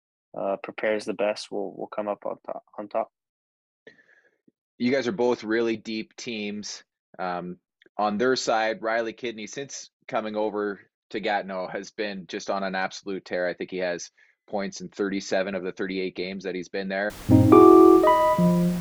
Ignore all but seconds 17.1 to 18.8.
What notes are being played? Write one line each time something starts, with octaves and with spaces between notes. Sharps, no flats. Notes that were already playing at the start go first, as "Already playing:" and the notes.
G2 A#2 C4 D#4
E4 F#4 G#4 D6
D#5 B5
F3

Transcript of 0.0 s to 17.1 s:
uh, prepares the best will will come up on top on top. You guys are both really deep teams. Um, on their side riley kidney since coming over to gatineau has been just on an absolute tear. I think he has points in 37 of the 38 games that he's been there.